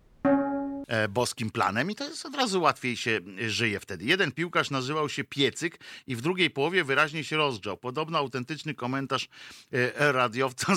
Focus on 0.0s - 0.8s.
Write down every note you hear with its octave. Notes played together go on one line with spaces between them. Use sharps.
C#4